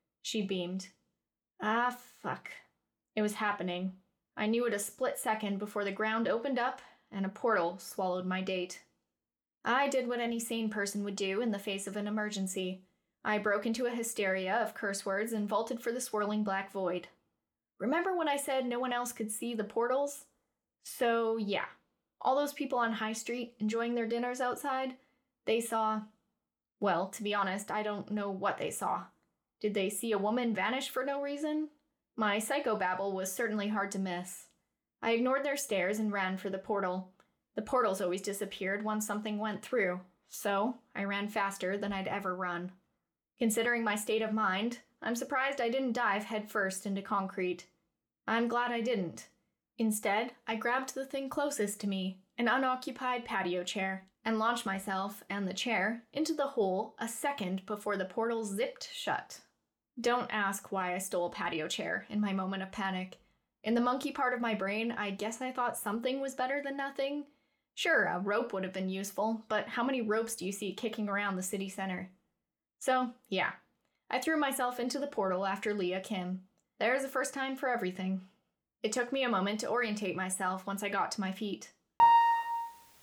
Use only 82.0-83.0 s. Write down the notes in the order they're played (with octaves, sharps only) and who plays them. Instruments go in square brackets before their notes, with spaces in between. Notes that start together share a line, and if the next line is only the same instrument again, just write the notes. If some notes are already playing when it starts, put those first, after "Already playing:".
Already playing: [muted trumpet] A#5